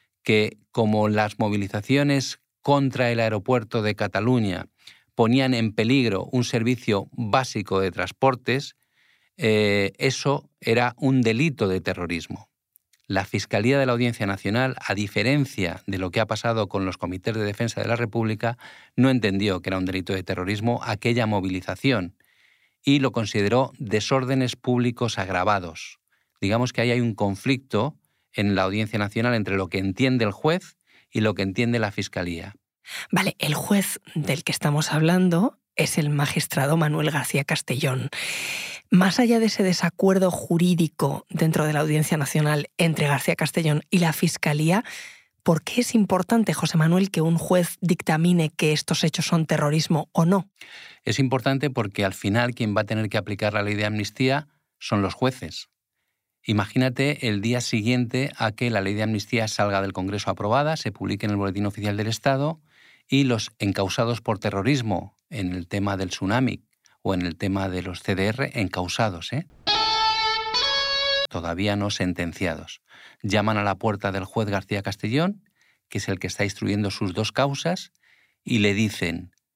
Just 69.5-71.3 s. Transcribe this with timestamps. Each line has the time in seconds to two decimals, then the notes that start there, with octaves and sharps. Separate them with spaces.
69.68 G#4
69.74 A4
70.54 B4
70.63 C#5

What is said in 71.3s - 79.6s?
todavía no sentenciados. Llaman a la puerta del juez García Castellón que es el que está instruyendo sus dos causas, y le dicen,